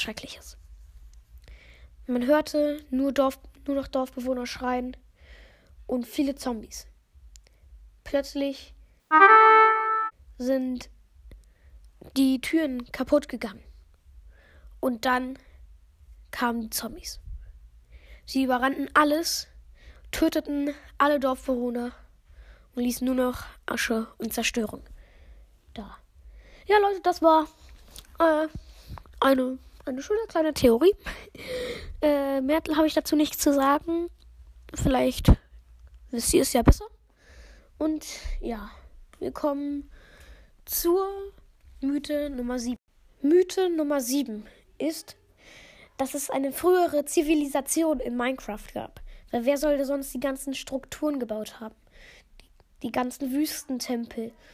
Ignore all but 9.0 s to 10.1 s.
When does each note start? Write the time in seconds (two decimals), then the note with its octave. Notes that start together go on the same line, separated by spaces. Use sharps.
9.12 D#4
9.20 G4
9.28 A4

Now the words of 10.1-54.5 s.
sind die Türen kaputt gegangen. Und dann kamen die Zombies. Sie überrannten alles töteten alle Dorfbewohner und ließen nur noch Asche und Zerstörung da. Ja, Leute, das war äh, eine, eine schöne kleine Theorie. äh, mehr habe ich dazu nichts zu sagen. Vielleicht wisst ihr es ja besser. Und ja, wir kommen zur Mythe Nummer 7. Mythe Nummer 7 ist, dass es eine frühere Zivilisation in Minecraft gab. Weil wer sollte sonst die ganzen Strukturen gebaut haben? Die, die ganzen Wüstentempel,